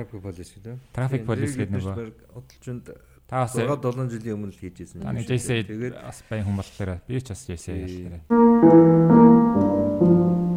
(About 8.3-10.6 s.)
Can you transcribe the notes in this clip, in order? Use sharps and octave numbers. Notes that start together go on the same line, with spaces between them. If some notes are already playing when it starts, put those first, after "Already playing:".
Already playing: A#3
E3
A#3
G2
F3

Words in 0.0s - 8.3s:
Traffic policy гэдэг. Traffic policy гэдэг нөгөө Удалжинд та бас 6 7 жилийн өмнө л хийж ирсэн. Та нэг JSG бас баян хүн болохоор би ч бас JSG яллаа.